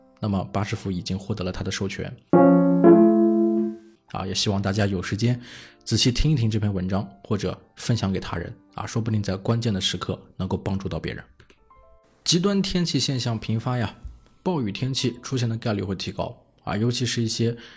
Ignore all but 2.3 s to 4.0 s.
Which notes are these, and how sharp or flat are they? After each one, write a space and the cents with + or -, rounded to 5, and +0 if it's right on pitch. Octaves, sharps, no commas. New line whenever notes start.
F3 +5 C#4 +0
A3 -40 E4 +45